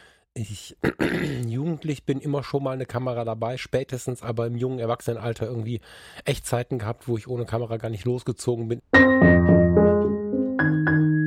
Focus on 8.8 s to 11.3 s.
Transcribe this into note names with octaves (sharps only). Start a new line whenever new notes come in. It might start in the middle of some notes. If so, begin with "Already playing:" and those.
C4 A#6
F2
F2
G#3
G#3
C4
D#3 G#6
D#3 G#6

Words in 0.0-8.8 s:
ich jugendlich bin, immer schon mal eine Kamera dabei, spätestens aber im jungen Erwachsenenalter irgendwie Echtzeiten gehabt, wo ich ohne Kamera gar nicht losgezogen bin.